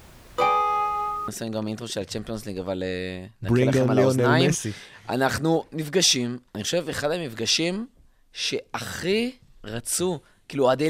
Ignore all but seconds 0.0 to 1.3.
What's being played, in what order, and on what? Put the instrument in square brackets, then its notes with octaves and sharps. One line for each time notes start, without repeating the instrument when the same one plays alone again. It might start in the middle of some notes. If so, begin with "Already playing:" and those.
[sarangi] G#4 [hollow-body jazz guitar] B4 D5 G5 [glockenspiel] D#6